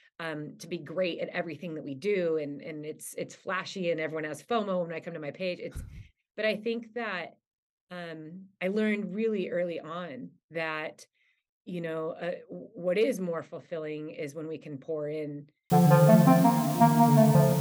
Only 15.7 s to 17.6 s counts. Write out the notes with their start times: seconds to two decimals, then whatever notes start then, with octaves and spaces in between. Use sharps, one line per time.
15.72 D3 F3
15.86 D3 F3
15.98 D#3
16.08 A3
16.12 F3
16.26 F3 C4
16.44 D#3 A#3
16.62 D3
16.75 F3
16.80 D#3 A#3
16.99 A#3
17.07 D3
17.17 A3
17.34 D3 F3